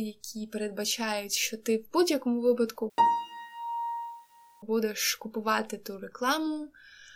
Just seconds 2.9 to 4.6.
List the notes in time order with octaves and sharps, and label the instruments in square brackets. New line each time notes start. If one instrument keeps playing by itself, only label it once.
[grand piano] A#5